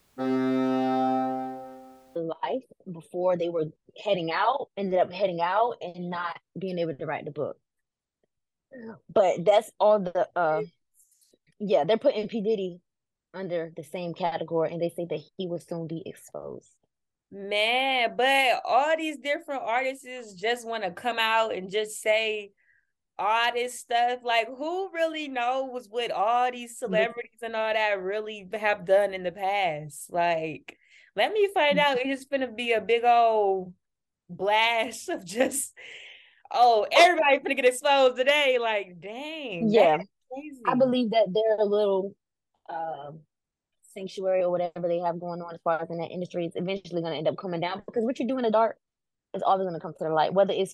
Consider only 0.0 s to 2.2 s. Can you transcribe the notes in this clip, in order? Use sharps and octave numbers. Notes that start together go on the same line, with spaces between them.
C3 C4